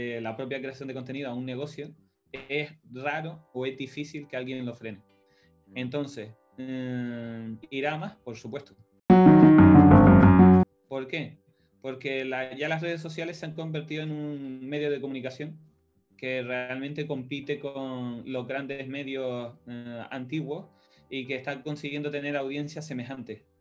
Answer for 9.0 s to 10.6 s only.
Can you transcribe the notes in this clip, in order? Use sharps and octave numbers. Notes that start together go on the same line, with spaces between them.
F#3
D#3
D#3
F#2
D3
G#1
F#2
F#2
F#3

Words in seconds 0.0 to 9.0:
la propia creación de contenido a un negocio, es raro o es difícil que alguien lo frene. Mm. Entonces, eh, irá más, por supuesto.